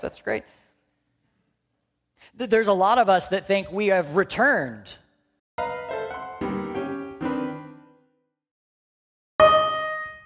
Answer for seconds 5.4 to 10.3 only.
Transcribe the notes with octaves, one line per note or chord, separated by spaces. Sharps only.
B4 D#5 F5 A#5
A4 C5 E5
F#5 C6
D#2 D#3 G3 B3
C#4 G4 G5
D#3 C4 D4 B4
D#5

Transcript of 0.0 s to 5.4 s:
That's great. There's a lot of us that think we have returned.